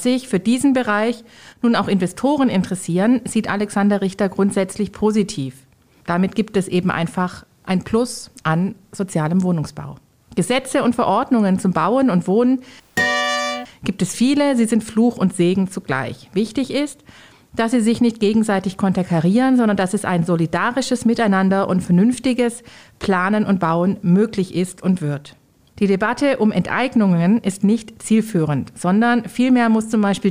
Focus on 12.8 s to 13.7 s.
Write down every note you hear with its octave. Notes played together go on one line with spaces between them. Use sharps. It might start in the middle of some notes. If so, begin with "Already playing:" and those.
B3 D5 A#6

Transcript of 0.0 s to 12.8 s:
sich für diesen Bereich nun auch Investoren interessieren, sieht Alexander Richter grundsätzlich positiv. Damit gibt es eben einfach ein Plus an sozialem Wohnungsbau. Gesetze und Verordnungen zum Bauen und Wohnen